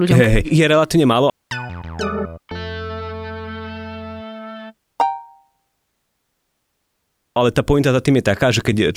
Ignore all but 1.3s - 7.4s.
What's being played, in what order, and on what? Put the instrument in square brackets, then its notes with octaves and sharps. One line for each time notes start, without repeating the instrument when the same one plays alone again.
[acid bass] B2 [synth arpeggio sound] A5 F#6 D#7
[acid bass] F2
E2
[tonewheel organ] G3 G#3 A4 [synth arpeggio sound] D6 D#6 F#6
[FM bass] F2 [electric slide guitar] A3 A4
[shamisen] G5 A#5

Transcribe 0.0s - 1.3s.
ľuďom. Hey, je relatívne málo,